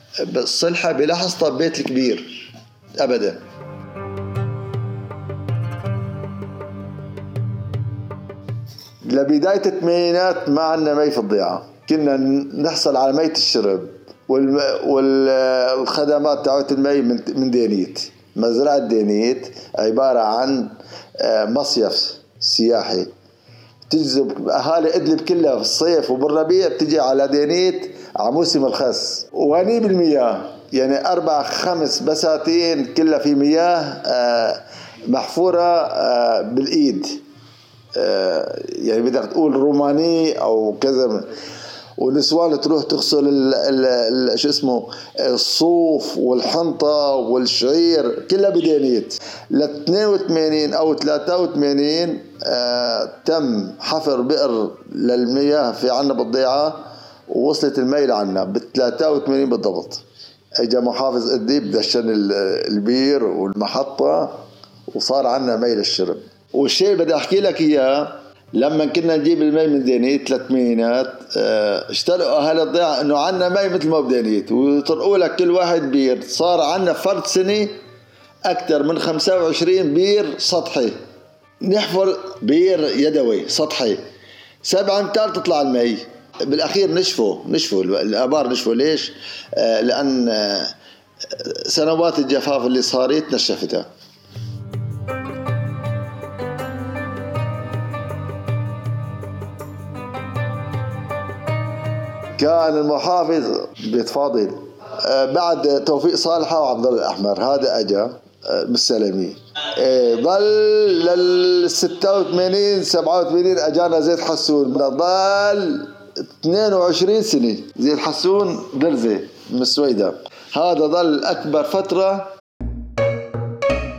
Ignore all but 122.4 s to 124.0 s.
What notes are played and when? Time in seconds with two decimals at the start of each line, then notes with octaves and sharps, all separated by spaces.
122.61 A#1
122.98 A#2 C#5
123.34 A#2
123.62 C#5
123.69 B1 D#5